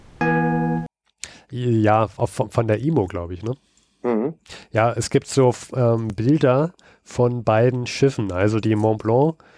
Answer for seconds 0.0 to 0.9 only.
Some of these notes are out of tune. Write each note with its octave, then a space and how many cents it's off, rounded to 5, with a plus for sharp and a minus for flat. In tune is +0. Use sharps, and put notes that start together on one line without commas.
E3 +0 B3 -40 G#5 +0